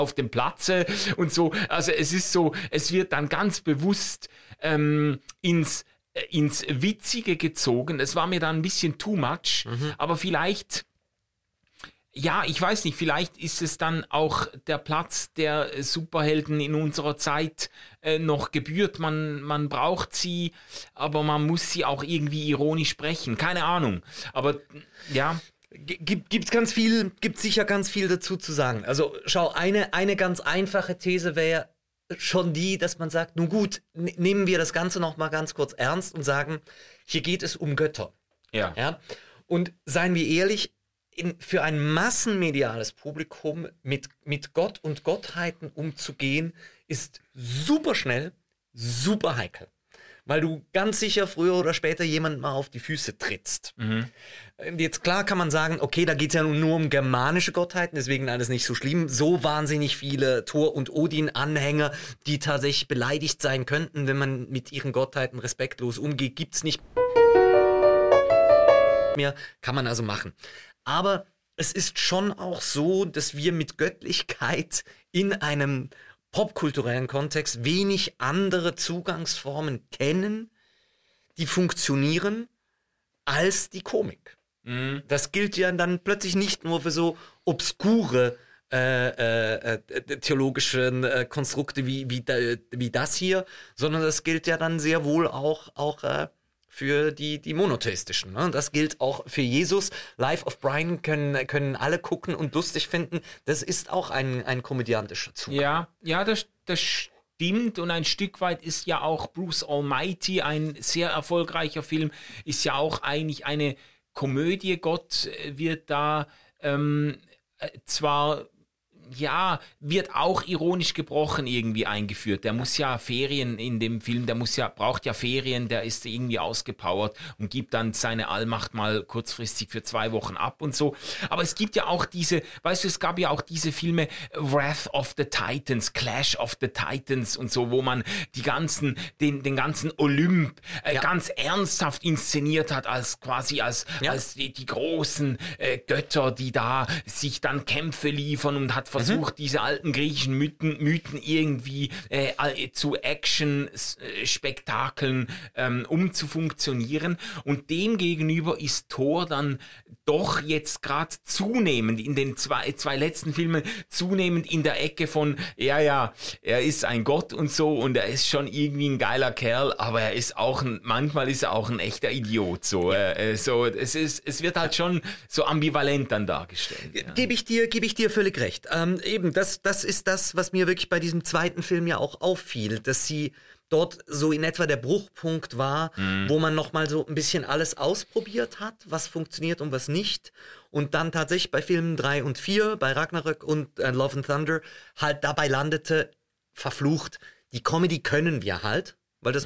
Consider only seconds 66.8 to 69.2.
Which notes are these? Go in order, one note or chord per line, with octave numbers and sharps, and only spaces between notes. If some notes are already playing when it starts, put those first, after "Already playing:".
B4
A#4
F#4
D5
D5
C#5
E5
D5
C#5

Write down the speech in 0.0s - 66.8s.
auf dem Platze und so. Also es ist so, es wird dann ganz bewusst ähm, ins äh, ins Witzige gezogen. Es war mir dann ein bisschen too much, aber vielleicht ja, ich weiß nicht, vielleicht ist es dann auch der Platz der Superhelden in unserer Zeit äh, noch gebührt. Man, man braucht sie, aber man muss sie auch irgendwie ironisch sprechen. Keine Ahnung. Aber ja, Gibt, gibt's ganz viel, gibt sicher ganz viel dazu zu sagen. Also schau, eine, eine ganz einfache These wäre schon die, dass man sagt, nun gut, nehmen wir das Ganze noch mal ganz kurz ernst und sagen, hier geht es um Götter. ja. Ja? Und seien wir ehrlich, in, für ein massenmediales Publikum mit, mit Gott und Gottheiten umzugehen, ist super schnell, super heikel. weil du ganz sicher früher oder später jemand mal auf die Füße trittst. Mhm. Jetzt klar kann man sagen, okay, da geht's ja nur um germanische Gottheiten, deswegen alles nicht so schlimm. So wahnsinnig viele Thor- und Odin-Anhänger, die tatsächlich beleidigt sein könnten, wenn man mit ihren Gottheiten respektlos umgeht, gibt's nicht